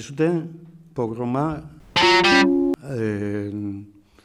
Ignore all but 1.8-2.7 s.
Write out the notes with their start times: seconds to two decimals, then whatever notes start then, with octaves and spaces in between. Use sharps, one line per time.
1.97 F3
2.02 F#3 F4
2.24 G3
2.32 C#4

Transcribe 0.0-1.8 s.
zute, pogroma